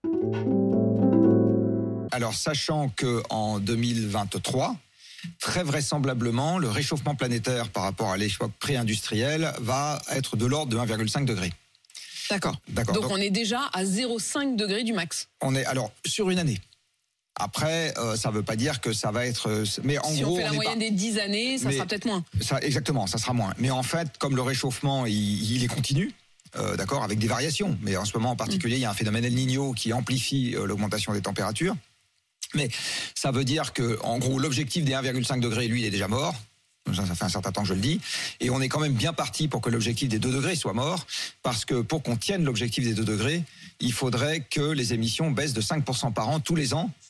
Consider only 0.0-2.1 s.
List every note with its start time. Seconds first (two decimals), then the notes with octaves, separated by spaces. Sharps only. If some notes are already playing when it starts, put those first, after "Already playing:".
0.04 E4
0.13 F#4
0.21 A2 G4
0.46 G3 C4
0.72 A2
0.99 G3 C4
1.13 E4
1.24 A2 F#4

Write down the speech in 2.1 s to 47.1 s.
Alors sachant que en 2023, très vraisemblablement, le réchauffement planétaire par rapport à l'époque pré-industrielle va être de l'ordre de 1,5 degré. D'accord. D'accord. Donc, Donc, on est déjà à 0,5 degré du max. on est alors sur une année. Après, euh, ça veut pas dire que ça va être. euh, Mais en si gros, on fait la moyenne pas- des 10 années, ça Mais- sera peut-être moins. Ça, exactement, ça sera moins. Mais en fait, comme le réchauffement, il, il est continu, euh, d'accord, avec des variations. Mais en ce moment, en particulier, il y a un phénomène El Niño qui amplifie euh, l'augmentation des températures. Mais ça veut dire que, en gros, l'objectif des 1,5 degrés, lui, il est déjà mort. Ça, fait un certain temps que je le dis. Et on est quand même bien parti pour que l'objectif des 2 degrés soit mort. Parce que pour qu'on tienne l'objectif des 2 degrés, il faudrait que les émissions baissent de 5% par an tous les ans